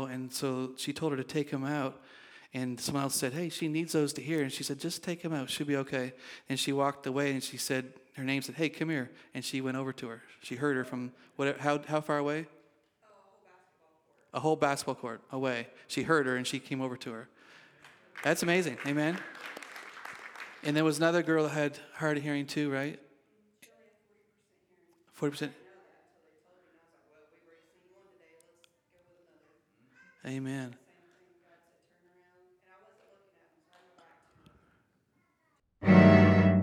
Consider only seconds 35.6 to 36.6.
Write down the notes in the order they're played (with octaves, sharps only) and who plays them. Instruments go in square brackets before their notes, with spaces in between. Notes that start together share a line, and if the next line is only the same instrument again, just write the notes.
[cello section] G2 D#3 F#3 G3 A3 E5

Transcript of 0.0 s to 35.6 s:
And so she told her to take them out. And someone else said, Hey, she needs those to hear. And she said, Just take them out. She'll be okay. And she walked away and she said, Her name said, Hey, come here. And she went over to her. She heard her from what, how, how far away? A whole basketball court away. She heard her and she came over to her. That's amazing. Amen. And there was another girl that had hard hearing too, right? 40%. Amen.